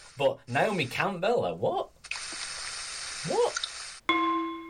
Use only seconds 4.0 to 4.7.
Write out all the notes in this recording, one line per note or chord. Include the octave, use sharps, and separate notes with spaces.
E4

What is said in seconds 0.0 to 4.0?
But Naomi Campbell, like what? What?